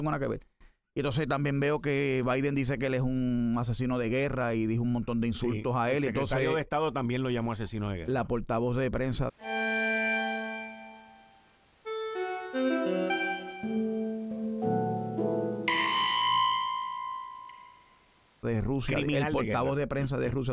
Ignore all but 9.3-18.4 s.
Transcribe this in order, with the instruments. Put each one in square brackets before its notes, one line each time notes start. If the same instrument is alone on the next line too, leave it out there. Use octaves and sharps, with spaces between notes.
[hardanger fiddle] A3 G5
[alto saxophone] A4
F#4
C4
E4
F#3
G5
[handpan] A3 G4
A3 C5
A#2 D#3 F#3 B3 A4 F#5
G#3 E4 F4 G#4 A4 B4
[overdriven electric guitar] B5 C6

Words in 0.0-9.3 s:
nada que ver. Y entonces también veo que Biden dice que él es un asesino de guerra y dijo un montón de insultos a él. El secretario entonces, de Estado también lo llamó asesino de guerra. La portavoz de prensa